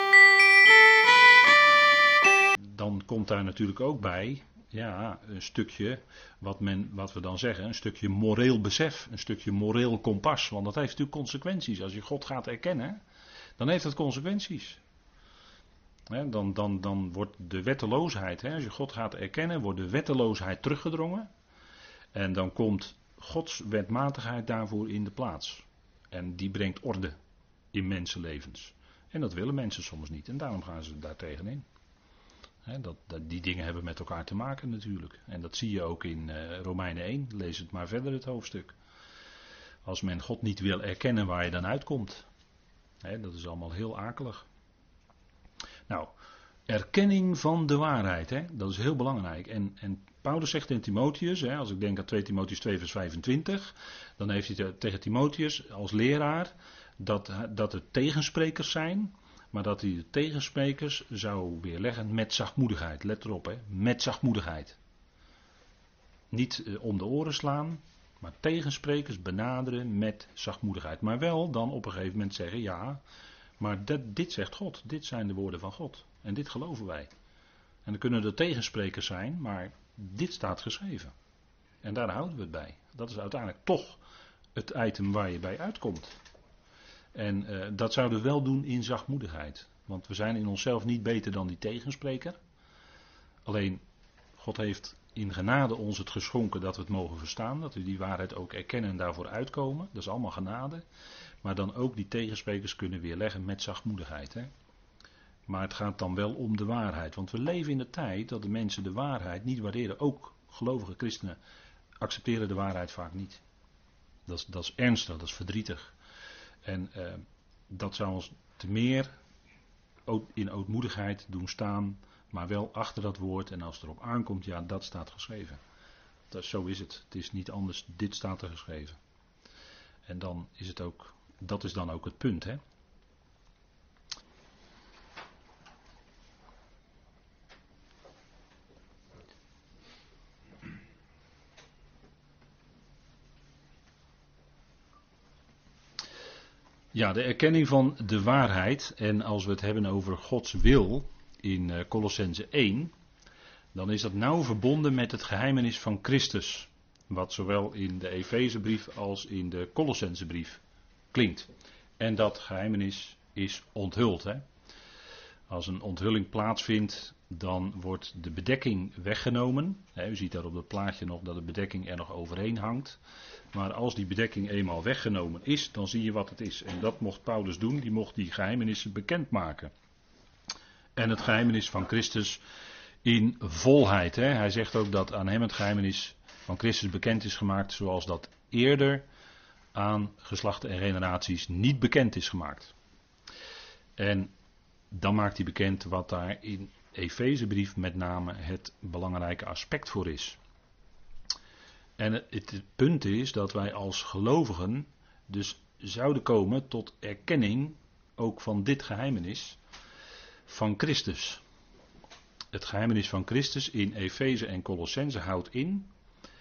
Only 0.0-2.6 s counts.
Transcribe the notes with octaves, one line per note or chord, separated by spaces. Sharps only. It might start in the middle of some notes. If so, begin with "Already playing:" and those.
Already playing: G4
B6
D7
A4 G7
B4
D5
G4 E7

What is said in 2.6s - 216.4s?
dan komt daar natuurlijk ook bij ja, een stukje, wat, men, wat we dan zeggen, een stukje moreel besef, een stukje moreel kompas. Want dat heeft natuurlijk consequenties. Als je God gaat erkennen, dan heeft dat consequenties. dan, dan, dan wordt de wetteloosheid, als je God gaat erkennen, wordt de wetteloosheid teruggedrongen. En dan komt Gods wetmatigheid daarvoor in de plaats. En die brengt orde in mensenlevens. En dat willen mensen soms niet. En daarom gaan ze daar tegenin dat, dat, die dingen hebben met elkaar te maken natuurlijk. En dat zie je ook in uh, Romeinen 1. Lees het maar verder, het hoofdstuk. Als men God niet wil erkennen waar je dan uitkomt. dat is allemaal heel akelig. Nou, erkenning van de waarheid, dat is heel belangrijk. En, en Paulus zegt in Timotheus, als ik denk aan 2 Timotheus 2 vers 25, dan heeft hij tegen Timotheus als leraar dat, dat er tegensprekers zijn maar dat hij de tegensprekers zou weerleggen met zachtmoedigheid. Let erop, hè, met zachtmoedigheid. Niet eh, om de oren slaan, maar tegensprekers benaderen met zachtmoedigheid. Maar wel dan op een gegeven moment zeggen: ja, maar dat, dit zegt God, dit zijn de woorden van God. En dit geloven wij. En dan kunnen er tegensprekers zijn, maar dit staat geschreven. En daar houden we het bij. Dat is uiteindelijk toch het item waar je bij uitkomt. En uh, dat zouden we wel doen in zachtmoedigheid. Want we zijn in onszelf niet beter dan die tegenspreker. Alleen, God heeft in genade ons het geschonken dat we het mogen verstaan. Dat we die waarheid ook erkennen en daarvoor uitkomen. Dat is allemaal genade. Maar dan ook die tegensprekers kunnen weerleggen met zachtmoedigheid. Hè? Maar het gaat dan wel om de waarheid. Want we leven in de tijd dat de mensen de waarheid niet waarderen. Ook gelovige christenen accepteren de waarheid vaak niet. Dat is, dat is ernstig, dat is verdrietig. En uh, dat zou ons te meer in ootmoedigheid doen staan, maar wel achter dat woord. En als het erop aankomt, ja, dat staat geschreven. Dat, zo is het. Het is niet anders, dit staat er geschreven. En dan is het ook, dat is dan ook het punt, hè. Ja, de erkenning van de waarheid. En als we het hebben over Gods wil in uh, Colossense 1, dan is dat nauw verbonden met het geheimenis van Christus. Wat zowel in de Efezebrief als in de Colossensebrief klinkt. En dat geheimenis is onthuld. Hè? Als een onthulling plaatsvindt, dan wordt de bedekking weggenomen. U ziet daar op het plaatje nog dat de bedekking er nog overheen hangt. Maar als die bedekking eenmaal weggenomen is, dan zie je wat het is. En dat mocht Paulus doen, die mocht die geheimenissen bekendmaken. En het geheimenis van Christus in volheid. Hij zegt ook dat aan hem het geheimenis van Christus bekend is gemaakt, zoals dat eerder aan geslachten en generaties niet bekend is gemaakt. En dan maakt hij bekend wat daar in Efezebrief met name het belangrijke aspect voor is. En het, punt is dat wij als gelovigen dus zouden komen tot erkenning ook van dit geheimenis van Christus. Het geheimenis van Christus in Efeze en Colossense houdt in.